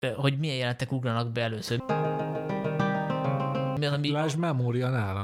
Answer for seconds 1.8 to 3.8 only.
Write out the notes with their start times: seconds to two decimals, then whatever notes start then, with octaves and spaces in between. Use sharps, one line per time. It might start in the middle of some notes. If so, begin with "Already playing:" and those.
Already playing: C4
1.89 D#3 G#4
2.04 D#3
2.19 D#3
2.35 D#3
2.49 G3
2.64 D#3
2.79 G3 G4
2.94 D#4
3.10 C4
3.24 C#3
3.40 C4
3.55 C4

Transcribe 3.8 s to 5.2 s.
Mi az, ami, Lásd memória nálam.